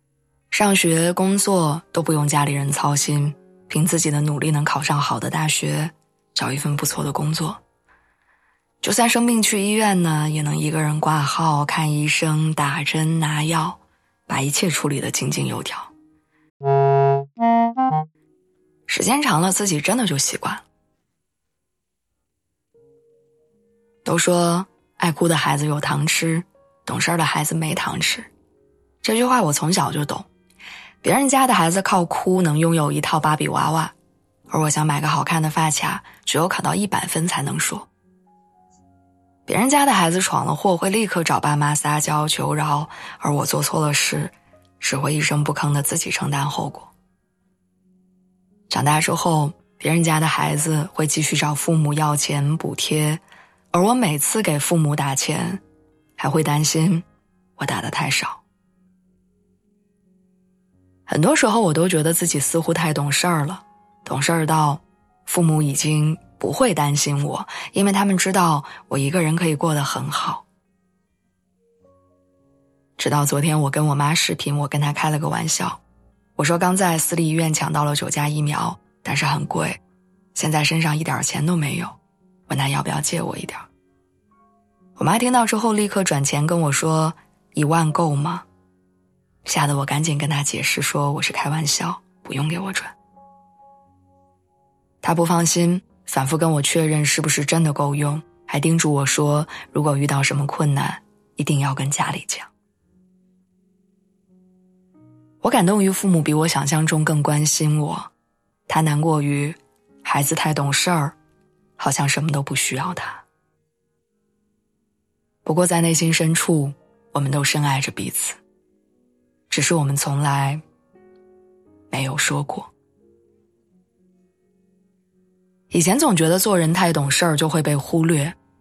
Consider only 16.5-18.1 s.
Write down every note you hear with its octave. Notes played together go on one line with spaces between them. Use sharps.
C#3
A#3
C4
D#3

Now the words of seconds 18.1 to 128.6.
时间长了，自己真的就习惯了。都说爱哭的孩子有糖吃，懂事儿的孩子没糖吃。这句话我从小就懂。别人家的孩子靠哭能拥有一套芭比娃娃，而我想买个好看的发卡，只有考到一百分才能说。别人家的孩子闯了祸会立刻找爸妈撒娇求饶，而我做错了事，只会一声不吭的自己承担后果。长大之后，别人家的孩子会继续找父母要钱补贴，而我每次给父母打钱，还会担心我打的太少。很多时候，我都觉得自己似乎太懂事儿了，懂事儿到父母已经不会担心我，因为他们知道我一个人可以过得很好。直到昨天，我跟我妈视频，我跟她开了个玩笑，我说刚在私立医院抢到了九价疫苗，但是很贵，现在身上一点钱都没有，问他要不要借我一点。我妈听到之后立刻转钱跟我说：“一万够吗？”吓得我赶紧跟他解释说我是开玩笑，不用给我转。他不放心，反复跟我确认是不是真的够用，还叮嘱我说如果遇到什么困难，一定要跟家里讲。我感动于父母比我想象中更关心我，他难过于孩子太懂事儿，好像什么都不需要他。不过在内心深处，我们都深爱着彼此。只是我们从来没有说过。以前总觉得做人太懂事儿就会被忽略，